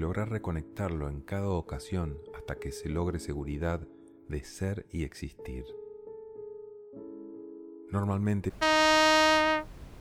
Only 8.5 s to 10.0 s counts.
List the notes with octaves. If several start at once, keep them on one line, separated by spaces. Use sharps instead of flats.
D#4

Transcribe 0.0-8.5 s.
lograr reconectarlo en cada ocasión hasta que se logre seguridad de ser y existir. Normalmente